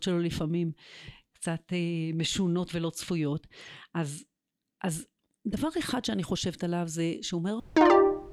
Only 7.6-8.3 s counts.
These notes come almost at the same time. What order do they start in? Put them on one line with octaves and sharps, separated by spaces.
D#4 F4 D5 G4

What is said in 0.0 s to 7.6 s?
שלו לפעמים קצת אה, משונות ולא צפויות. אז, אז דבר אחד שאני חושבת עליו זה שהוא